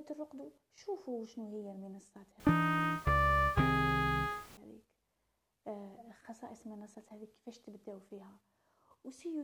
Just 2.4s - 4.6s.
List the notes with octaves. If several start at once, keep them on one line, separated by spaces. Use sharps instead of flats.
E3 D4 D#4
C#2 D5
C2 D#3 C4 G#4